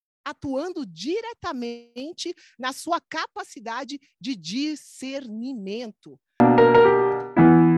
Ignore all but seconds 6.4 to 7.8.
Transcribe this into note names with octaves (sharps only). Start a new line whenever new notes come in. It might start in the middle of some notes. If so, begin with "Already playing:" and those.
Already playing: B2 A#3 D4
A#4
A#4
G4
E3 B3 E4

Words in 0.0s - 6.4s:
atuando diretamente na sua capacidade de discernimento.